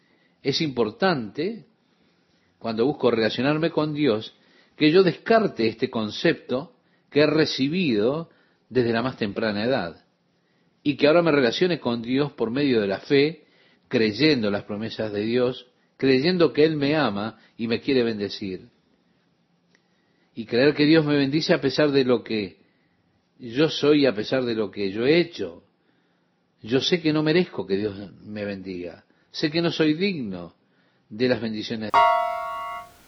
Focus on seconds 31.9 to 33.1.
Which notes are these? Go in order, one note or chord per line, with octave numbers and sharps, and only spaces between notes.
E5 F5 A#5 C#6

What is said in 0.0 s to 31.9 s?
Es importante, cuando busco relacionarme con Dios, que yo descarte este concepto que he recibido desde la más temprana edad y que ahora me relacione con Dios por medio de la fe, creyendo las promesas de Dios, creyendo que Él me ama y me quiere bendecir. Y creer que Dios me bendice a pesar de lo que yo soy a pesar de lo que yo he hecho. Yo sé que no merezco que Dios me bendiga. Sé que no soy digno de las bendiciones